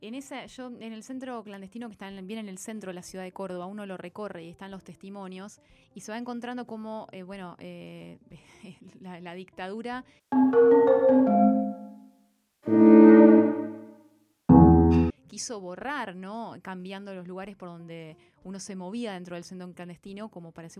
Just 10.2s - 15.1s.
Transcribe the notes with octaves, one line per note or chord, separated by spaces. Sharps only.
C4
A#4
C#4
C5
C4
G#3
A2 D4 D#4
E2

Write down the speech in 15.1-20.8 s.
quiso borrar, ¿no? Cambiando los lugares por donde uno se movía dentro del centro clandestino, como para decir,